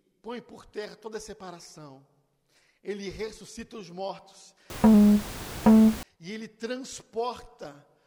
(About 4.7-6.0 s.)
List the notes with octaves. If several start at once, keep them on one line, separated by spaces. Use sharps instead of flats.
A3
G#3
A3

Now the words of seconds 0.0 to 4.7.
põe por terra toda separação, ele ressuscita os mortos